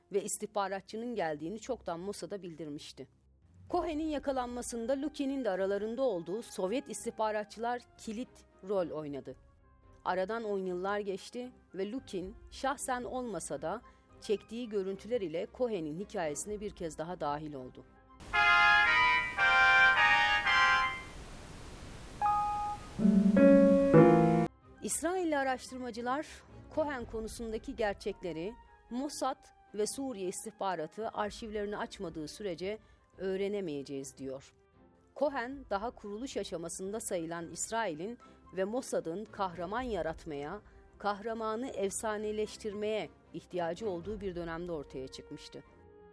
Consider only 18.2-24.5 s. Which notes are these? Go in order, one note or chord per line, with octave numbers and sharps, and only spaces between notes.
F4 G#4
D#4 A#4 B5
A#4 C5 D5 F5 G5
B3 D#4 D5 D#5 G#5 A#5
C4 F4 G4 G#4 G5 C6
G#5 D#6
F#3 G3 A3
C#4
E3 A3 F4 A#4